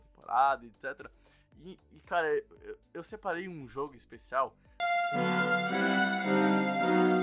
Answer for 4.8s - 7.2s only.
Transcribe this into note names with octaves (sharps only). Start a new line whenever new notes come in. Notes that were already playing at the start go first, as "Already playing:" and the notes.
Already playing: F5
D3 F#3 B3 F5
G3 C4 E4 F#5
D3 G3 C4 D#4 F5
F#3 B3 D#4